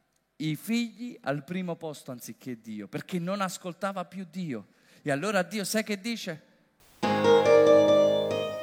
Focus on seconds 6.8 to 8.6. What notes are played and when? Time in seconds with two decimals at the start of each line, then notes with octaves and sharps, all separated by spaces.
7.03 G#2 D#3 G#3 C4 G#4
7.24 A#4
7.45 D5
7.67 D5
7.88 D5
8.31 D#5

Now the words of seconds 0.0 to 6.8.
i figli al primo posto anziché Dio, perché non ascoltava più Dio. E allora Dio sai che dice?